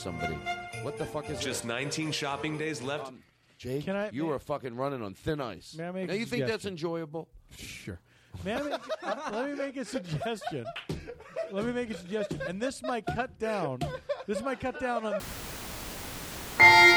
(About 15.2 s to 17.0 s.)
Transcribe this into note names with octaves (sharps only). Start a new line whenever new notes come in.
F4 A#4 A5 C7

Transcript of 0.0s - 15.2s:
somebody. What the fuck is Just 19 shopping days left. Jake, Can I, you are fucking running on thin ice. May I make now a you think that's enjoyable? Sure. May I make, uh, let me make a suggestion. Let me make a suggestion, and this might cut down. This might cut down on